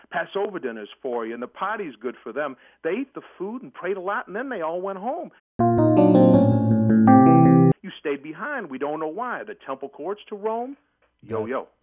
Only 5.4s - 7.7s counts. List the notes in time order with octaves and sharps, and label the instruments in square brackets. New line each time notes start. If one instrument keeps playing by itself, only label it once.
[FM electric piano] A#2 F4
A#2 D#4
F#3 D4
A#2 C4
A2 C#4
A2
A2
A2
C3 G4
E3
C3